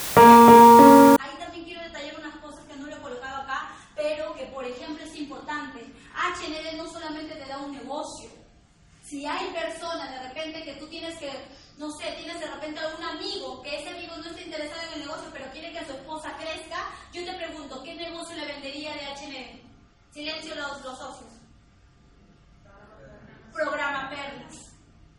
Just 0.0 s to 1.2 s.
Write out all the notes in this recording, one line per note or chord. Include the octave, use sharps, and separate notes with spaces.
A#3
A#3
C#4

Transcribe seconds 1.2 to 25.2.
Ahí también quiero detallar unas cosas que no le he colocado acá, pero que por ejemplo es importante. HND no solamente te da un negocio. Si hay personas de repente que tú tienes que, no sé, tienes de repente algún amigo, que ese amigo no está interesado en el negocio, pero quiere que su esposa crezca, yo te pregunto, ¿qué negocio le vendería de HND? Silencio los, los socios. Programa Perlas.